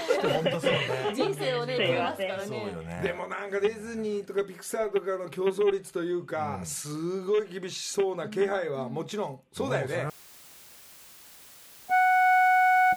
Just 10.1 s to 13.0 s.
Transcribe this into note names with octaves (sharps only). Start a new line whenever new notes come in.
F#5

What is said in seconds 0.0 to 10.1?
本当そうね。人生をね、すい見まますからね。そうよねでもなんかディズニーとかピクサーとかの競争率というか、すごい厳しそうな気配はもちろんそうだよもそれね。